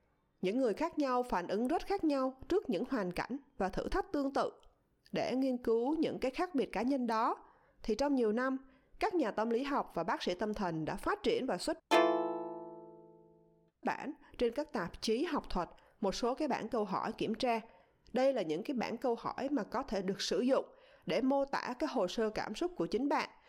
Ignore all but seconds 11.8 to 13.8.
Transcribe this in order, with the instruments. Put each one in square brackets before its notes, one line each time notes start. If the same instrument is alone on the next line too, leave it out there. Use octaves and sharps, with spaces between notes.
[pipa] E3 A3 F4 A4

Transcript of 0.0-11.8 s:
Những người khác nhau phản ứng rất khác nhau trước những hoàn cảnh và thử thách tương tự. Để nghiên cứu những cái khác biệt cá nhân đó, thì trong nhiều năm, các nhà tâm lý học và bác sĩ tâm thần đã phát triển và xuất